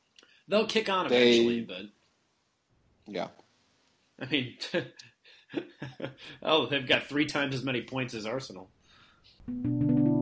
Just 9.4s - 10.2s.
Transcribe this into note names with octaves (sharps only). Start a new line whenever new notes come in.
A3 B3
B2 D4
D3 D4
B3
D3 D4
E4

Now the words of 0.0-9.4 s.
they'll kick on They- eventually, but Yeah. I mean, oh, they've got three times as many points as Arsenal.